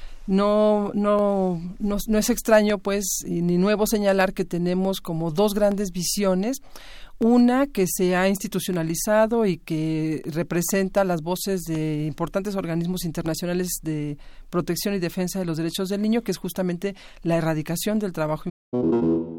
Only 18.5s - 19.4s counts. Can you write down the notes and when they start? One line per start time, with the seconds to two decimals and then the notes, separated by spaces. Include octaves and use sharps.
18.73 B2
18.82 E2
18.92 A#2
19.01 E2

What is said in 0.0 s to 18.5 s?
No, no, no, no es extraño, pues, ni nuevo señalar que tenemos como dos grandes visiones una que se ha institucionalizado y que representa las voces de importantes organismos internacionales de protección y defensa de los derechos del niño, que es justamente la erradicación del trabajo